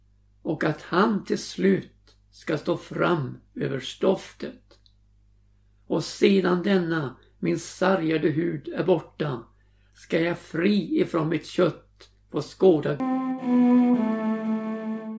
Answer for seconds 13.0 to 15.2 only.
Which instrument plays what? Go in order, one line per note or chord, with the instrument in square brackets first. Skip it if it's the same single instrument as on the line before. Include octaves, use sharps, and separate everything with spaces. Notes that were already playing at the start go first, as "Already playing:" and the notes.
Already playing: [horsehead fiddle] C4
B3
A3
A3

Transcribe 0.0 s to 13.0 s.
och att han till slut ska stå fram över stoftet. Och sedan denna min sargade hud är borta ska jag fri ifrån mitt kött få skåda